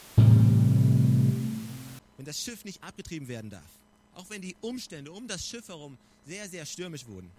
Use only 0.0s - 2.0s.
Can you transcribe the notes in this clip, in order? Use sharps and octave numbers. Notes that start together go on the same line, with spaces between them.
A2 C3 E3 G3